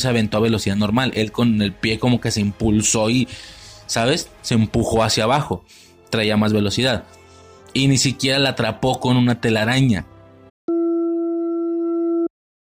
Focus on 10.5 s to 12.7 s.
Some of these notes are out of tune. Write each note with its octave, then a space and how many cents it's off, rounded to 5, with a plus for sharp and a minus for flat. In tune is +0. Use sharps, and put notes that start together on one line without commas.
E4 +35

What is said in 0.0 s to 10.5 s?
se aventó a velocidad normal, él con el pie como que se impulsó y, ¿sabes? Se empujó hacia abajo, traía más velocidad. Y ni siquiera la atrapó con una telaraña,